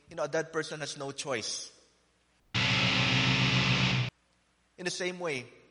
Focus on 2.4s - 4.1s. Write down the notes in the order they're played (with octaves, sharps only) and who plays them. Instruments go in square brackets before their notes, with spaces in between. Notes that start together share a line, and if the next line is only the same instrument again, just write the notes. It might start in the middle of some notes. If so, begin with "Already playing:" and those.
[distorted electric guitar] B1 C3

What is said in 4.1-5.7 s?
In the same way,